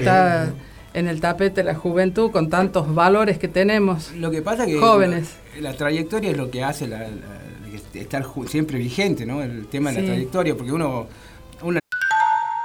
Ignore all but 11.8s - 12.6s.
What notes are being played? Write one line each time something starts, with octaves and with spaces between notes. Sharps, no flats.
F#6
G6
A5
A#5